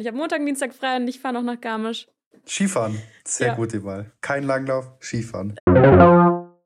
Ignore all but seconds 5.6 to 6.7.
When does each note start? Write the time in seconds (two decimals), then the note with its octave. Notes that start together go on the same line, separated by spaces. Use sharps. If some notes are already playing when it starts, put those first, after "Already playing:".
5.67 F#2
5.75 C3
5.83 C#3
5.92 F#2
6.00 F3